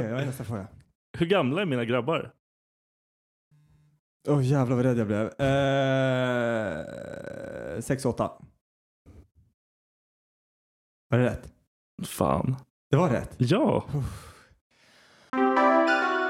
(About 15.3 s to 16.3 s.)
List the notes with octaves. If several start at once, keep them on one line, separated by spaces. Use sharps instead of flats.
C4 G4
E4 D5 G5
F6 F#6 A6 D#7
F#4